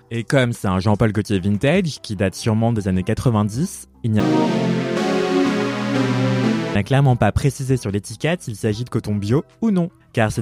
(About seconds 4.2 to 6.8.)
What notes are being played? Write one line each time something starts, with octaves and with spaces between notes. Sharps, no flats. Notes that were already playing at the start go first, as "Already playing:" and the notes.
Already playing: C3 D#3 F#3 A#3 D#4
C3 F3 A3
F3 G#3 C#4 F#4
B2 G#3 C#4
B2 G3 C4
E3 A3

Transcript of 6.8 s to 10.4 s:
a clairement pas précisé sur l'étiquette s'il s'agit de coton bio ou non, car c'est